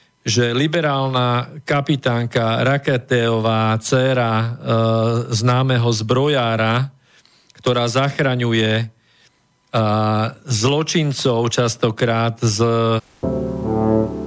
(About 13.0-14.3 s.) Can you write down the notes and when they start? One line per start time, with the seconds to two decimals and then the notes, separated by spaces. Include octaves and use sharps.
13.23 D2 C3 F#3 C4
13.62 A2